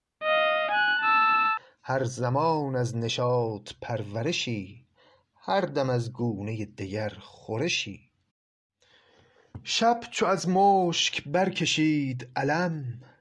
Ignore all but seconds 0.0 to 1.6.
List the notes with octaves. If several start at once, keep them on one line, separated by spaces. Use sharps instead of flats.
D#5 F5
G#5 F#6
A5 E6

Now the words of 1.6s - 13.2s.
هر زمان از نشاط پرورشی هر دم از گونه دگر خورشی. شب چو از مشک برکشید علم